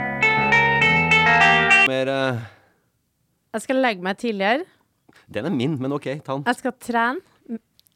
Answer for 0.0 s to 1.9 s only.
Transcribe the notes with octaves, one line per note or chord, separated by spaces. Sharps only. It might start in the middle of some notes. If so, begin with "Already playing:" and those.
Already playing: C#2 B3
A4
C#2
A#4
E2 A4
A4
A#3
G4
G4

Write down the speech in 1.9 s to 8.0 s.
mer Jeg skal legge meg tidligere. Den er min, men OK, ta den. Jeg skal trene.